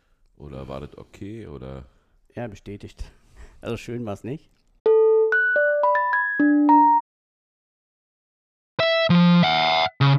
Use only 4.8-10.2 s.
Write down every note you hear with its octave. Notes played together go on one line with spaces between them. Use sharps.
A4
F#6
D5
B5
A6
G#6
D4
A#5
E5
F3
E5 F#5
C#3